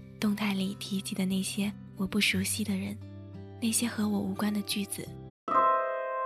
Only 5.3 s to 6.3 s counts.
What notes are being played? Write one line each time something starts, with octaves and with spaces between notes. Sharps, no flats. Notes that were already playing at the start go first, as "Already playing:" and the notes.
C5 D#5 E5